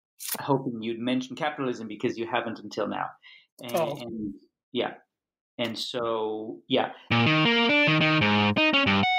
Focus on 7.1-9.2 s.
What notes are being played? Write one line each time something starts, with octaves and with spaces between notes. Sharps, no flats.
A#2
D#3
A#3
D4
D#3
D#3
G#2
D#4
C#4
G2
F#5